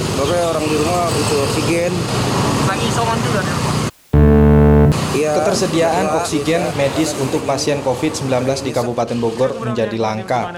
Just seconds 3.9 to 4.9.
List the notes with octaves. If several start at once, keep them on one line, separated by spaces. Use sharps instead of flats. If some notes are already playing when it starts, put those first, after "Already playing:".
D2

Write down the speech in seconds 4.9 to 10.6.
Iya, Ketersediaan oksigen medis untuk pasien COVID-19 di Kabupaten Bogor menjadi langka.